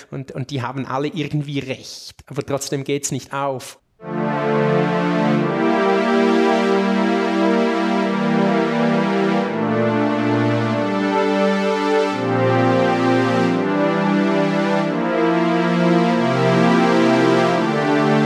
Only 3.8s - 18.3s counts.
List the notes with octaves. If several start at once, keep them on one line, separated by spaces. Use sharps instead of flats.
D3 F3 A3
G3 A#3 E4 G4
G3 A#3 E4
E3 G3 A#3
A#2 A3 D4
G3 D4 A4
A#2 F3 C4 G4
E3 G3 D4
F3 A#3 E4
C3 F3 A#3 E4 G4
D3 A3 D4 G4